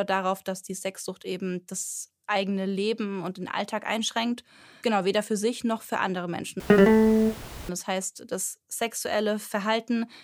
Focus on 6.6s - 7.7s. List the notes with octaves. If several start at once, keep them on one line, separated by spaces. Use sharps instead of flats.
G#3
G3
A3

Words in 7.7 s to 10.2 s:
Das heißt, das sexuelle Verhalten